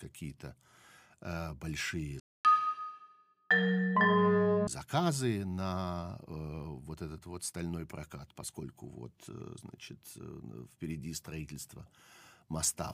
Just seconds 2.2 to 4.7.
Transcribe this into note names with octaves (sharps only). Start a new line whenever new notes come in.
D#6
F#3 A#4
G#2 F#3 G#3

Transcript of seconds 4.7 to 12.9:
заказы на э, вот этот вот стальной прокат, поскольку вот, э, значит, э, впереди строительство моста